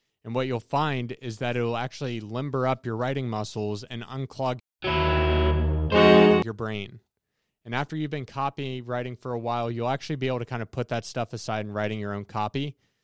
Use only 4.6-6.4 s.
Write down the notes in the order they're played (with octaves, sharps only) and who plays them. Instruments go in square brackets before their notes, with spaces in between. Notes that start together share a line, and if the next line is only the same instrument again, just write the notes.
[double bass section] D#2 [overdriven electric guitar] F#3 E4
[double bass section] F2 [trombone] G#3 [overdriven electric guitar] D#4 C5 [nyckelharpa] F#4 F#5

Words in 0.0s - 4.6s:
And what you'll find is that it'll actually limber up your writing muscles and unclog